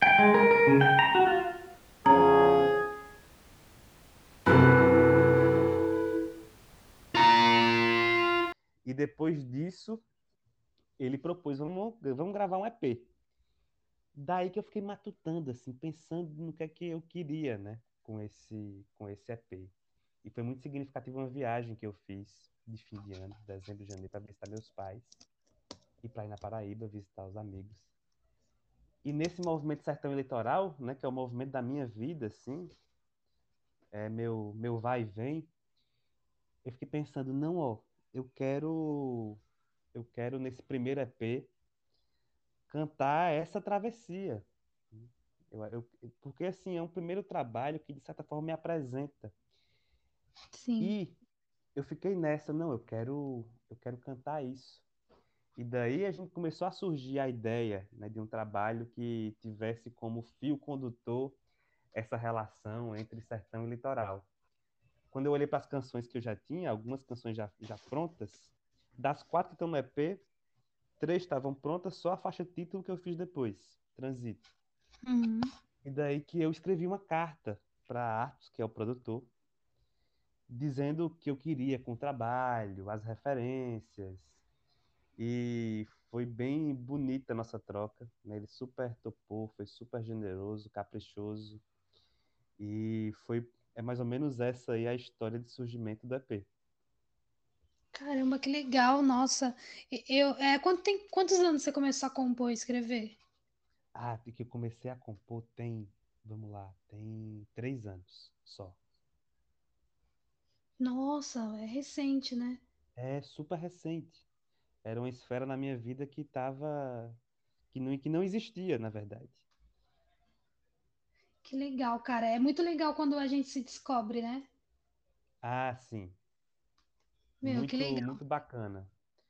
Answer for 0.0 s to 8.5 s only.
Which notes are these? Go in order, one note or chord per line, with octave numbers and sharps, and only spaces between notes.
G5
G#3
A#4
A#4
C#3
G5
A#5
F#4
F4
E2 C#3 F3 C#4 G#4 A#5
F#2 C3 E4 A4 B4
F4 A#5